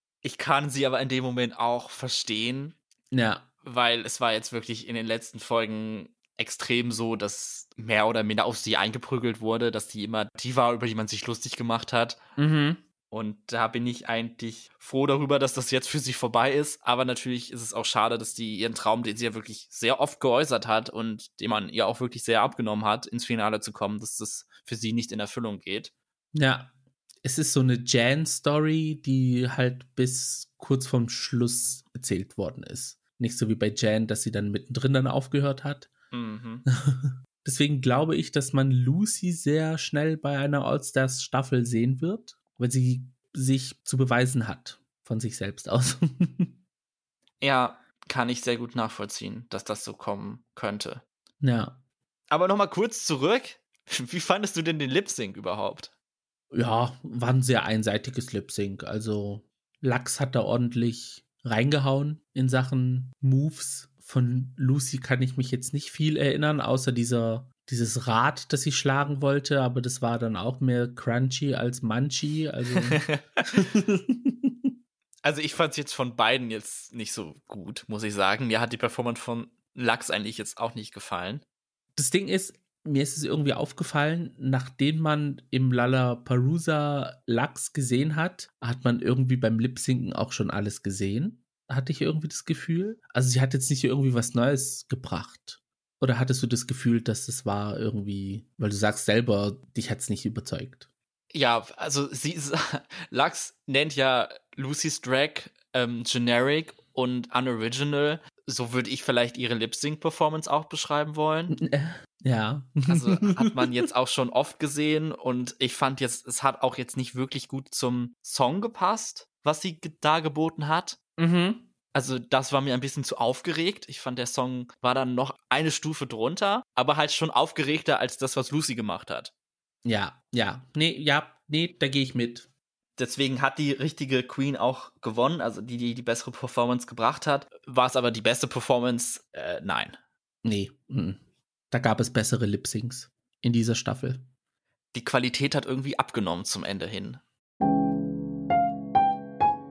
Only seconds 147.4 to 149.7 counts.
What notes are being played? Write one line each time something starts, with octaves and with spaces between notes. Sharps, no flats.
C#2 C#3 E3 G#3 C#4 G5
F5
G5
G#5